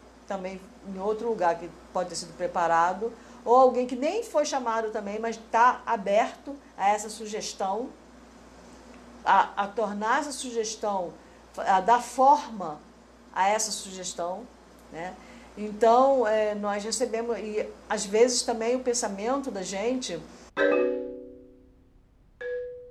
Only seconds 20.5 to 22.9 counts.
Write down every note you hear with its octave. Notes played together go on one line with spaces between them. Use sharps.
D4 G4 A#4 B4 C#5 D#5
C4 F#4 B4
B4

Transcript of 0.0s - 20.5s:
também em outro lugar que pode ter sido preparado, ou alguém que nem foi chamado também, mas está aberto a essa sugestão, a, a tornar essa sugestão, a dar forma a essa sugestão, né? Então, é, nós recebemos, e às vezes também o pensamento da gente,